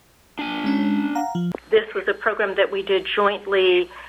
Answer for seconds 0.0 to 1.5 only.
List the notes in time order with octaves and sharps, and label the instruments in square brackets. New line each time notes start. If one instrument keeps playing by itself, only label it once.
[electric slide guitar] D4 G#5
[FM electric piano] G#3 C#4
F5 F#5 A#5
F3